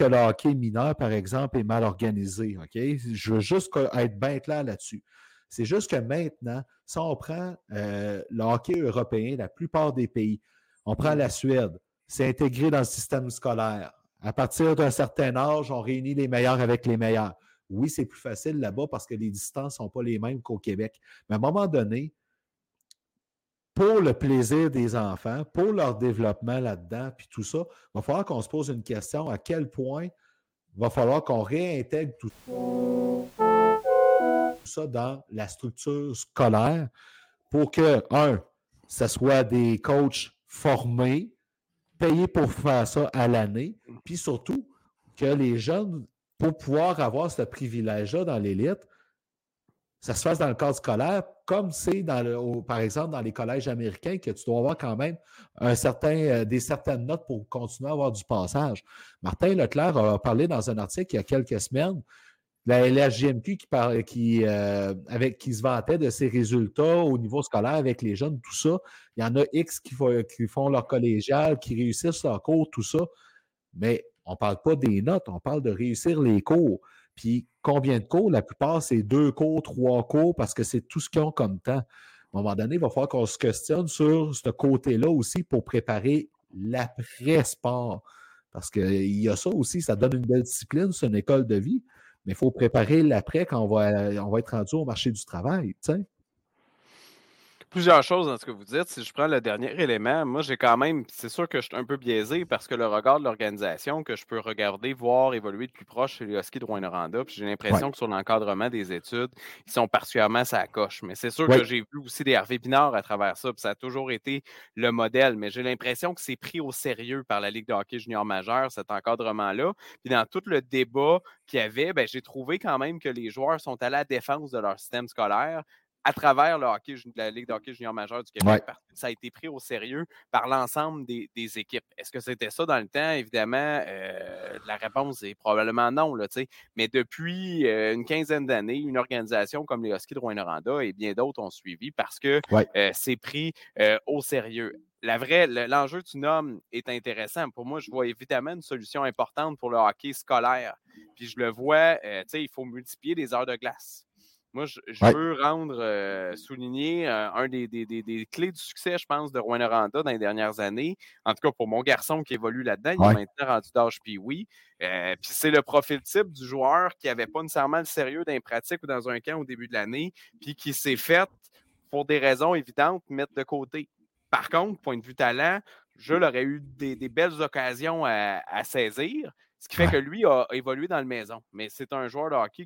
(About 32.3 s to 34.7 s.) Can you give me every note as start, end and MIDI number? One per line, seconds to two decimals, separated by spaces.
32.49 33.22 48
32.49 33.22 54
32.49 33.22 59
33.40 33.70 38
33.40 33.70 53
33.40 33.70 57
33.40 33.77 69
33.86 34.16 69
33.86 34.16 71
33.86 34.16 72
33.86 34.50 78
34.20 34.48 59
34.20 34.48 64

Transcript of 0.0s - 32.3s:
le hockey mineur, par exemple, est mal organisé, OK? Je veux juste être bien clair là-dessus. C'est juste que maintenant, si on prend euh, le hockey européen, la plupart des pays, on prend la Suède, c'est intégré dans le système scolaire. À partir d'un certain âge, on réunit les meilleurs avec les meilleurs. Oui, c'est plus facile là-bas parce que les distances ne sont pas les mêmes qu'au Québec. Mais à un moment donné, pour le plaisir des enfants, pour leur développement là-dedans, puis tout ça, il va falloir qu'on se pose une question à quel point il va falloir qu'on réintègre tout